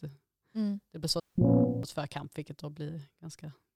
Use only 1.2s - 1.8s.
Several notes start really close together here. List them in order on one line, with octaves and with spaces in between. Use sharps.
F3 A#2 C#4 B3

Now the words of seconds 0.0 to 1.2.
det, mm. det blir svårt